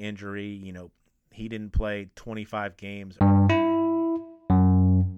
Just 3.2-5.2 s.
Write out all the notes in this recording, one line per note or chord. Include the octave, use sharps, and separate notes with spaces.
G2
E4
F#2